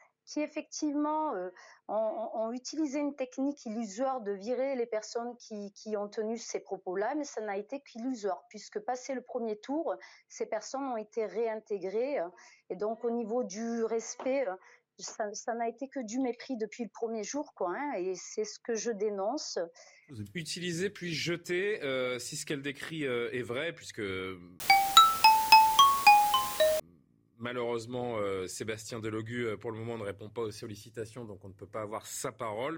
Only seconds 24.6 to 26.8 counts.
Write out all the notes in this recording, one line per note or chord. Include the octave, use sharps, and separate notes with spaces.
G5
E6
A5
A5
C#6
G#5
C6
D#5